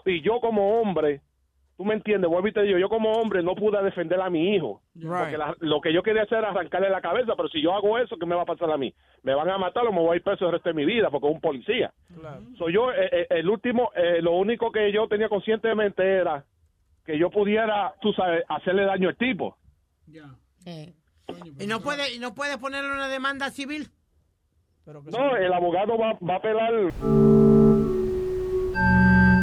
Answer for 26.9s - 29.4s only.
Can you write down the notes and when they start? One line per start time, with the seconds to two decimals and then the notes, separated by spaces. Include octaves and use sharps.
27.02 D3 A3 C#4 G4 A4
27.84 F#4
28.75 D#2 B2 F#3 A5 G6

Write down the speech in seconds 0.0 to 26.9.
Y yo como hombre, tú me entiendes, vuelvo y te digo, yo como hombre no pude defender a mi hijo. Porque la- lo que yo quería hacer era arrancarle la cabeza, pero si yo hago eso, ¿qué me va a pasar a mí? Me van a matar o me voy a ir preso el resto de mi vida porque es un policía. Soy yo, eh, eh, el último, eh, lo único que yo tenía conscientemente era que yo pudiera, tú sabes, hacerle daño al tipo. Y no puede, y no puede ponerle una demanda civil. No, el abogado va, va a apelar,